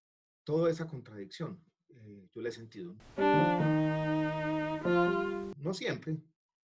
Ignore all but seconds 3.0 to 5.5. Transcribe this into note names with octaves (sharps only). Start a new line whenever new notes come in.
G3 D4
D#3
F3
D#3 D#4
F3 F4
G3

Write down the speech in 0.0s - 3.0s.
Toda esa contradicción eh, yo la he sentido.